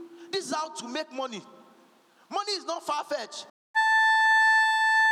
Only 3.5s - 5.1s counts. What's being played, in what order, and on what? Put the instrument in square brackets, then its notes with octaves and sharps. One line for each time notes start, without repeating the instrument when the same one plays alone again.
[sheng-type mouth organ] A5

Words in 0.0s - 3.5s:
This is how to make money. Money is not far fetched.